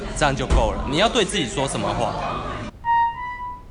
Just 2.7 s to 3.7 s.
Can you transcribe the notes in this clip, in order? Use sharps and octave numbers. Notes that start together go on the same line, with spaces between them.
A#5
B5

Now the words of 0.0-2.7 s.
这样就够了。你要对自己说什么话？